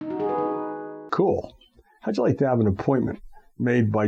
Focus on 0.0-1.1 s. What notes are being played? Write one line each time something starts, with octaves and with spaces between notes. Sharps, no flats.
D#4
F#4
G#4
B4
D#4